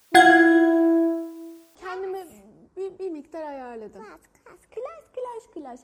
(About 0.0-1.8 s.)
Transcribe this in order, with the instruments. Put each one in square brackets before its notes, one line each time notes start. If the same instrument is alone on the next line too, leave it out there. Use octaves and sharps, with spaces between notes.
[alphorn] E4 [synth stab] F4 F#5 G#6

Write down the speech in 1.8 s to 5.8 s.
Kendime bir, bir miktar ayarladım. Klas, klas, klas, klas, klas.